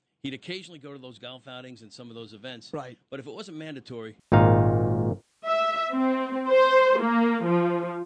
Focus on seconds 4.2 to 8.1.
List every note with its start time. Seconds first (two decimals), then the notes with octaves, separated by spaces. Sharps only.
4.32 G#1 A#2 D#4 F5
5.48 E5
5.94 C4
6.49 C5
7.01 A#3
7.45 F3